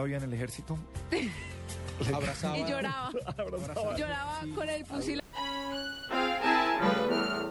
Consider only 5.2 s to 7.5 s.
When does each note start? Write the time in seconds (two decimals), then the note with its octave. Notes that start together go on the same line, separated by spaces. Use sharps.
5.36 C#4 B5
5.75 F#6
6.11 C4 F4 G#4 F5
6.43 C4 E4 G#4 A#4 G#5 A5
6.78 C#3 F3 G3 A3 B4
7.08 E2 A2 F6